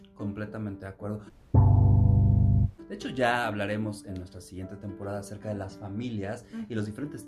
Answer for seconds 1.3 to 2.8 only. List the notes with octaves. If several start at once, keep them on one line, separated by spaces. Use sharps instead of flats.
G1 C#2 G2 B2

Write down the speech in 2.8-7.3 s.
De hecho, ya hablaremos en nuestra siguiente temporada acerca de las familias y los diferentes